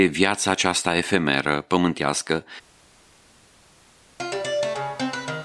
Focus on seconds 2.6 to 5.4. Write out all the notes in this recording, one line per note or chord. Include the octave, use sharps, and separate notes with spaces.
F4
G3
D5
A3
C#3
C4
B4
D#3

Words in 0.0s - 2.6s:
viața aceasta efemeră, pământească,